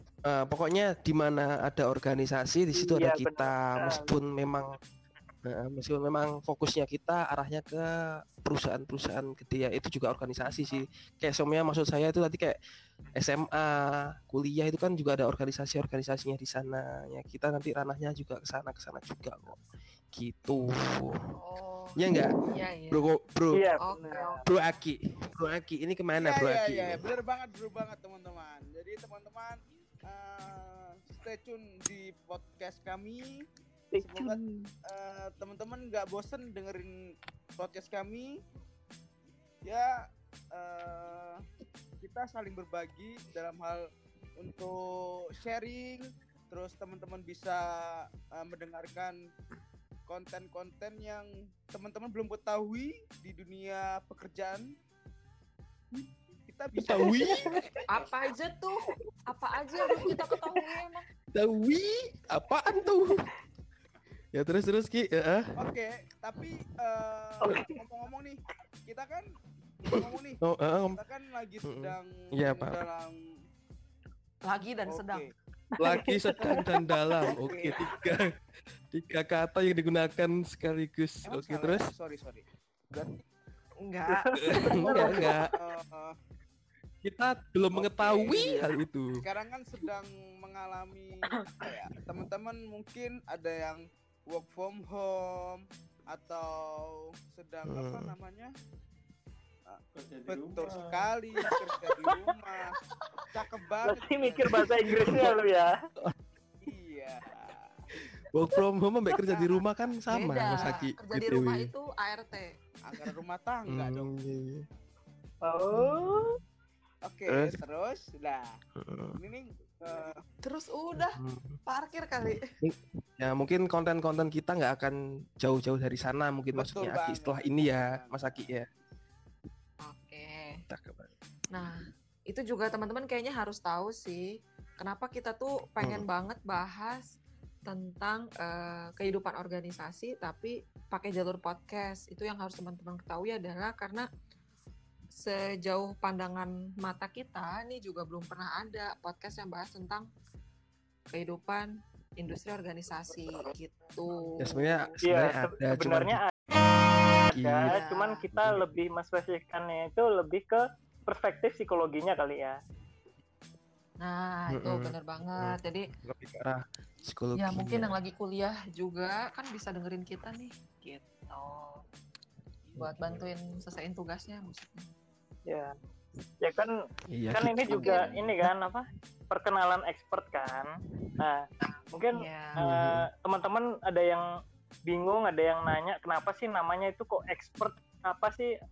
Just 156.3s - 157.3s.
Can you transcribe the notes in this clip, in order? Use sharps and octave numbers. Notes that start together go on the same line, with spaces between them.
G#2 F3 D#4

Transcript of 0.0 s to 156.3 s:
Eh, pokoknya di mana ada organisasi di situ Iya, ada kita. benar. meskipun memang eh, meskipun memang fokusnya kita arahnya ke perusahaan-perusahaan gede ya itu juga organisasi sih. Kayak somnya maksud saya itu tadi kayak SMA kuliah itu kan juga ada organisasi-organisasinya di sana. Ya kita nanti ranahnya juga ke sana ke sana juga kok. Gitu. Oh, ya enggak iya iya. bro bro iya benar. bro Aki. Bro Aki. Ini ke mana bro Iya, Aki? iya, iya, bener banget, bener banget teman-teman. Jadi teman-teman eh, stay tune di podcast kami. Stay Semoga eh, teman-teman nggak bosen dengerin podcast kami. Ya eh, kita saling berbagi dalam hal untuk sharing. Terus teman-teman bisa eh, mendengarkan konten-konten yang teman-teman belum ketahui di dunia pekerjaan. Kita bisa Ketahui Apa aja tuh? Apa aja yang kita ketahui emang? Tawi apaan tuh ya terus terus Ki ya, ah. Oke, tapi eh, ngomong-ngomong nih, kita kan ngomong nih, oh, ah, kita kan lagi sedang Iya, Pak. dalam Lagi dan Oke. sedang. lagi sedang dan dalam oke tiga tiga kata yang digunakan sekaligus oke salah? terus Sorry sorry. Berarti Enggak. enggak enggak eh, kita belum Oke. mengetahui hal itu sekarang kan sedang mengalami apa ya? Teman-teman mungkin ada yang work from home atau sedang apa Hmm. namanya? Betul sekali kerja di rumah. Cakep banget. Berarti mikir bahasa Inggrisnya lu ya. Iya. work from home sampai kerja di rumah kan sama Beda. Mas Aki Kerja di rumah itu ART. Anggaran rumah tangga Hmm, dong. iya, iya. Oh, Oke, Terus? terus, nah Heeh. ini nih eh, Terus udah Hmm. parkir kali. ya mungkin konten-konten kita nggak akan jauh-jauh dari sana mungkin Betul maksudnya Aki setelah ini ya Mas Aki ya Oke. Cakep. Nah, itu juga teman-teman kayaknya harus tahu sih, kenapa kita tuh pengen banget bahas tentang eh, kehidupan organisasi, tapi pakai jalur podcast. Itu yang harus teman-teman ketahui adalah karena sejauh pandangan mata kita, ini juga belum pernah ada podcast yang bahas tentang kehidupan industri organisasi gitu. ya sebenarnya Iya, sebenarnya se- ada cuman sebenarnya dikit.